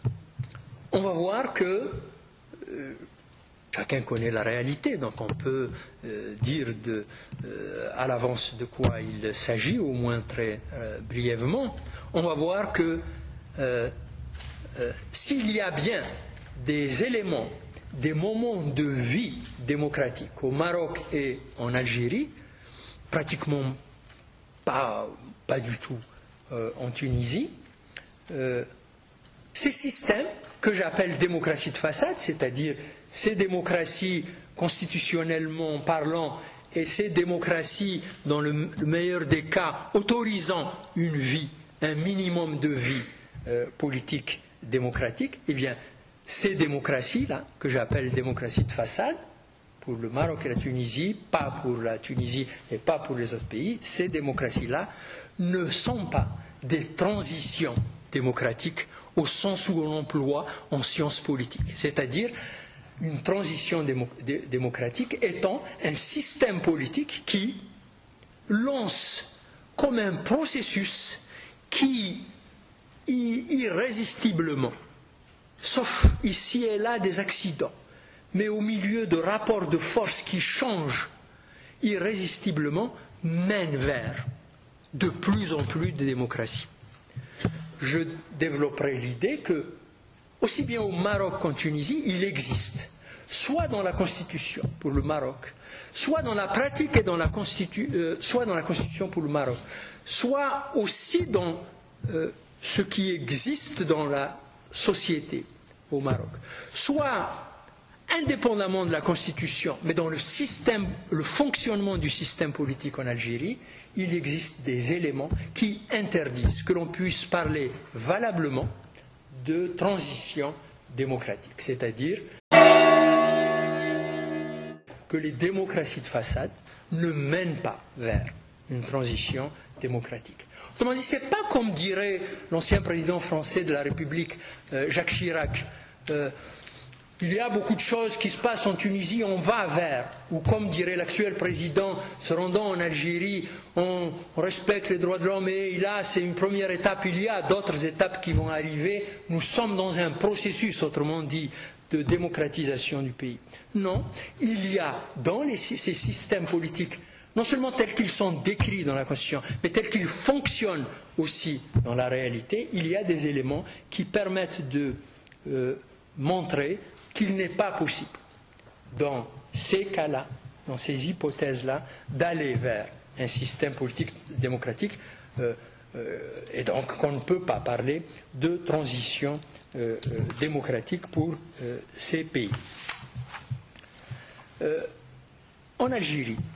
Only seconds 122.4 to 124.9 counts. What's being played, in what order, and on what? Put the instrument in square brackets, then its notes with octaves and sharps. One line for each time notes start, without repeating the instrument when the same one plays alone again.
[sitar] D#2 F#4 E5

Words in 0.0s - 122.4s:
On va voir que euh, chacun connaît la réalité, donc on peut euh, dire de, à l'avance de quoi il s'agit, au moins très brièvement. On va voir que s'il y a bien des éléments des moments de vie démocratique au Maroc et en Algérie, pratiquement pas, pas du tout euh, en Tunisie. Euh, ces systèmes que j'appelle démocratie de façade, c'est-à-dire ces démocraties constitutionnellement parlant et ces démocraties, dans le, meilleur des cas, autorisant une vie, un minimum de vie euh, politique démocratique, eh bien, ces démocraties-là, que j'appelle démocratie de façade, pour le Maroc et la Tunisie, pas pour la Tunisie et pas pour les autres pays, ces démocraties-là ne sont pas des transitions démocratiques au sens où on emploie en sciences politiques, c'est-à-dire une transition démocratique étant un système politique qui lance comme un processus qui irrésistiblement sauf ici et là des accidents, mais au milieu de rapports de force qui changent irrésistiblement, mène vers de plus en plus de démocratie. Je développerai l'idée que, aussi bien au Maroc qu'en Tunisie, il existe, soit dans la Constitution pour le Maroc, soit dans la pratique et dans la, euh, soit dans la Constitution pour le Maroc, soit aussi dans euh, ce qui existe dans la société au Maroc, soit indépendamment de la Constitution, mais dans le système, le fonctionnement du système politique en Algérie, il existe des éléments qui interdisent que l'on puisse parler valablement de transition démocratique, c'est-à-dire